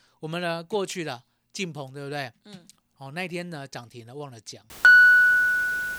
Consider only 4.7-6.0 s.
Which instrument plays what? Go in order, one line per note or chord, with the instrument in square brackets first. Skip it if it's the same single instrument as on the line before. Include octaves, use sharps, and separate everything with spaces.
[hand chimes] F#6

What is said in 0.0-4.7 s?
我们呢过去的进鹏，对不对？嗯，好、那天呢涨停了，忘了讲。